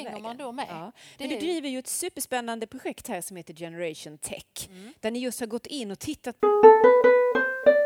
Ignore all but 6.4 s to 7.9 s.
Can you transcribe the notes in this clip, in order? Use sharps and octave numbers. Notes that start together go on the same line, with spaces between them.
G#4
A4
B4
B4
C5
D5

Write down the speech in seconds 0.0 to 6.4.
hänger vägen. man då med? Ja. Det Men du är- driver ju ett superspännande projekt här som heter Generation Tech. Mm. Där ni just har gått in och tittat